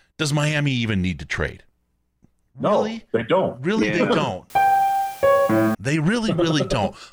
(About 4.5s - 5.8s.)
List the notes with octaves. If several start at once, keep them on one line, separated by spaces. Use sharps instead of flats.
G5
C#5
A2